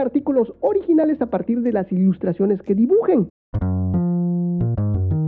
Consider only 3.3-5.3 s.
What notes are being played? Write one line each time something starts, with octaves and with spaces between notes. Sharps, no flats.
G#2
F#2
F3
A#2
G#2
F#2
D#3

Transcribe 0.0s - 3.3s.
artículos originales a partir de las ilustraciones que dibujen.